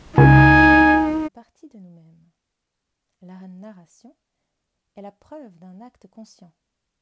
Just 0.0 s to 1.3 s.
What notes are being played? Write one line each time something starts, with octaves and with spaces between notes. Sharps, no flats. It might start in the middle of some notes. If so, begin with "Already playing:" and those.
C#2 D#4 G#5